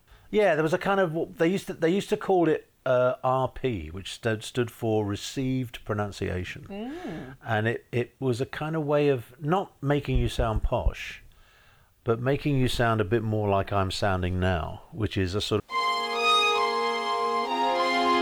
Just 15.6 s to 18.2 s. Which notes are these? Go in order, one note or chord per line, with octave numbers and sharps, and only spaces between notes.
A#3 G#4 C6
D#6
C6
C4 F4 G#4 A#5
C6